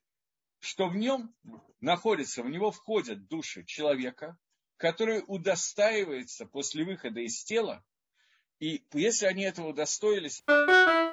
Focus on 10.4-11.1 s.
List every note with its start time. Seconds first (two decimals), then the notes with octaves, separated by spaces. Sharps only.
10.49 D4
10.68 F#4
10.87 E4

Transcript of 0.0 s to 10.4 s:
Что в нем находится, в него входят души человека, который удостаивается после выхода из тела, и если они этого удостоились,